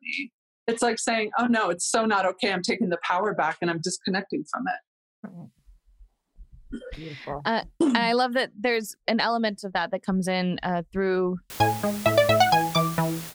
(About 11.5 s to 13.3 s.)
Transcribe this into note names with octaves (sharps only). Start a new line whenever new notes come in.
A2 G#5
G#3
A2 E5
D5
A2 E5
F#5
E3 G#5
E3 D6
E3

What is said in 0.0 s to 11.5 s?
me. It's like saying, oh no, it's so not okay. I'm taking the power back and I'm disconnecting from it. Beautiful. Uh, and I love that there's an element of that that comes in uh, through